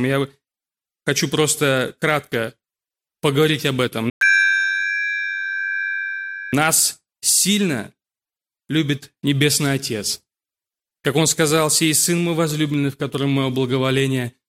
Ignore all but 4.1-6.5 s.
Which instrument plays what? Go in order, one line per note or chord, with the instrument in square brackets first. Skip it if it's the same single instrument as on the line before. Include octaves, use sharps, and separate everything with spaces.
[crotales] G6 G#6 D7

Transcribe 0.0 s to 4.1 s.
Я хочу просто кратко поговорить об этом.